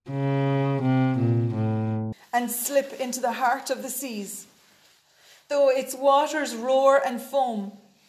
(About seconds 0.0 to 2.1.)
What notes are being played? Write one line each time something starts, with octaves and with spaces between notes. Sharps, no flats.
C#3
C3
A#2
A2